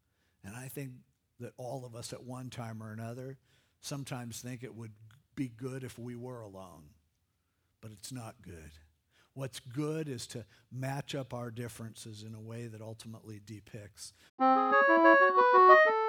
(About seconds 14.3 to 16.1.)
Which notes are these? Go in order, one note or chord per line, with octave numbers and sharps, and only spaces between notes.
C4
G#4
C#5
E4
C#5
F#4
B4
F#4
D#5
A4